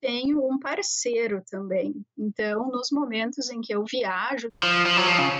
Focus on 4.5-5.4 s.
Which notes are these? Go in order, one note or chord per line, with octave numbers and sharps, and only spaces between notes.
F3
F3
F#3
F3
C#3